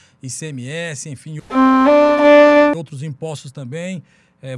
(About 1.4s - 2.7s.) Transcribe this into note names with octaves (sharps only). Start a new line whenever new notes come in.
C4
D4
D4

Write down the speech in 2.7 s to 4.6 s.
outros impostos também. É,